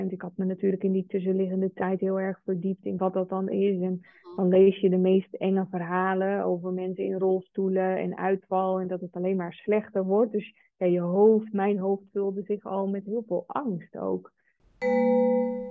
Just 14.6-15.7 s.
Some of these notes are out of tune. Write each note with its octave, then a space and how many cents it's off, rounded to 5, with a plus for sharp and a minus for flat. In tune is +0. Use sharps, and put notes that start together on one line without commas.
G3 +45 A#3 +0 B4 +30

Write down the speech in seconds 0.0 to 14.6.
Want ik had me natuurlijk in die tussenliggende tijd heel erg verdiept in wat dat dan is. En mhm. dan lees je de meest enge verhalen over mensen in rolstoelen en uitval. En dat het alleen maar slechter wordt. Dus ja, je hoofd, mijn hoofd vulde zich al met heel veel angst ook.